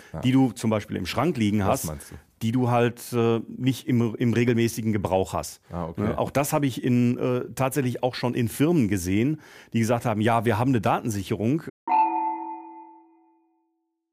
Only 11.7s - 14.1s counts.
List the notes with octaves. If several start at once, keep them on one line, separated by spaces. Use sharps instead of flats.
E4 F#5 A5